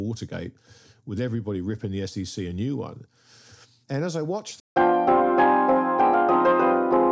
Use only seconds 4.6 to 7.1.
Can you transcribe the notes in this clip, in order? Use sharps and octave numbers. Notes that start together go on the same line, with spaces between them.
F3 B3 D4 F4 G5
G3 C4 F4
G3 C4 D#4 G#5
F3 C4 F4
G#3 B3 D4 G5
F5
F3 C4 D#4 D#5
C5
G3 C4 F4 B4
F3 G#3 C4